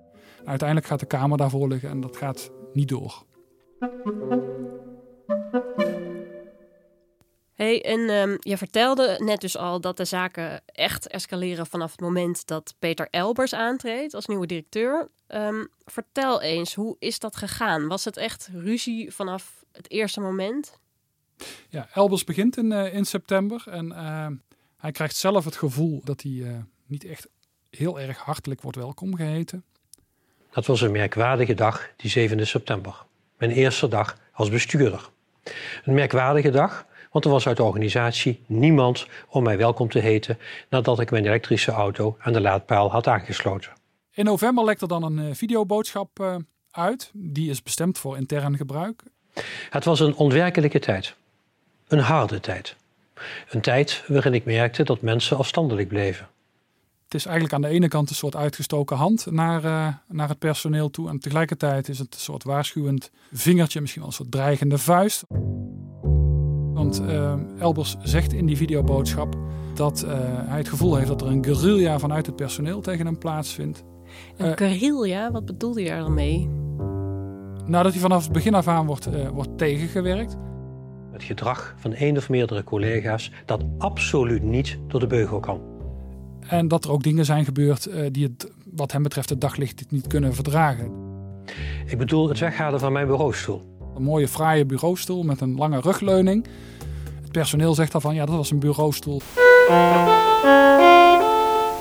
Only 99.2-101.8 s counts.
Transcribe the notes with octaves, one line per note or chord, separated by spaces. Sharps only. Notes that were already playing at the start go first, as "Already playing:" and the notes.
B4
F3
A4
C#4
F4
A4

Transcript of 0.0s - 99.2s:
Uiteindelijk gaat de Kamer daarvoor liggen en dat gaat niet door. Hey, en um, je vertelde net dus al dat de zaken echt escaleren vanaf het moment dat Peter Elbers aantreedt als nieuwe directeur. Um, vertel eens, hoe is dat gegaan? Was het echt ruzie vanaf het eerste moment? Ja, Elbers begint in, uh, in september en uh, hij krijgt zelf het gevoel dat hij uh, niet echt heel erg hartelijk wordt welkom geheten. Dat was een merkwaardige dag, die 7e september. Mijn eerste dag als bestuurder. Een merkwaardige dag want er was uit de organisatie niemand om mij welkom te heten nadat ik mijn elektrische auto aan de laadpaal had aangesloten. In november lekt er dan een uh, videoboodschap uh, uit. Die is bestemd voor intern gebruik. Het was een onwerkelijke tijd. Een harde tijd. Een tijd waarin ik merkte dat mensen afstandelijk bleven. Het is eigenlijk aan de ene kant een soort uitgestoken hand naar, uh, naar het personeel toe. En tegelijkertijd is het een soort waarschuwend vingertje, misschien wel een soort dreigende vuist. Want uh, Elbers zegt in die videoboodschap dat uh, hij het gevoel heeft dat er een guerrilla vanuit het personeel tegen hem plaatsvindt. Een uh, guerrilla? Wat bedoelde je er dan mee? Nou, dat hij vanaf het begin af aan wordt, uh, wordt tegengewerkt. Het gedrag van één of meerdere collega's dat absoluut niet door de beugel kan. En dat er ook dingen zijn gebeurd die het, wat hem betreft het daglicht niet kunnen verdragen. Ik bedoel het weghalen van mijn bureaustoel. Een mooie fraaie bureaustoel met een lange rugleuning. Het personeel zegt daarvan, ja dat was een bureaustoel